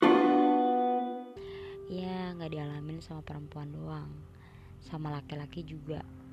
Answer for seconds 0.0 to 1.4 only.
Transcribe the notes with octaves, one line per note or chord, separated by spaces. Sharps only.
B3 D4 F4 F#4